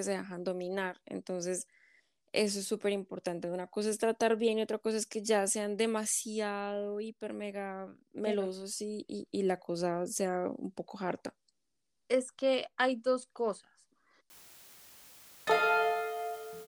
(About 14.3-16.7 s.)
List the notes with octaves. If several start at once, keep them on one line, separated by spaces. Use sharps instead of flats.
A4 D#5 F5 A6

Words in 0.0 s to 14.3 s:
se dejan dominar. Entonces, eso es súper importante. Una cosa es tratar bien y otra cosa es que ya sean demasiado hiper mega melosos y, y, la cosa sea un poco harta. Es que hay dos cosas.